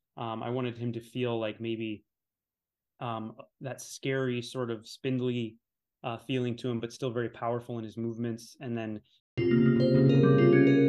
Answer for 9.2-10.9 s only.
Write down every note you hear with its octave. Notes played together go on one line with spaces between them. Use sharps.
C3 F4
A#3
C#3
A#3
C3
C5
C#3 A#3
C3
C#3 A#4
G3
C3
F4
C#4
A#4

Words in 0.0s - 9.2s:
Um, I wanted him to feel like maybe um, that scary sort of spindly uh, feeling to him, but still very powerful in his movements. And then